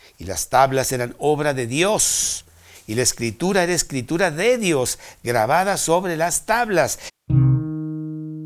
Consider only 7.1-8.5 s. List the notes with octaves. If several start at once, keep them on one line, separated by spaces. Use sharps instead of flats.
C2 C3 D#3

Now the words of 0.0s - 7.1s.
Y las tablas eran obra de Dios. Y la escritura era escritura de Dios, grabada sobre las tablas.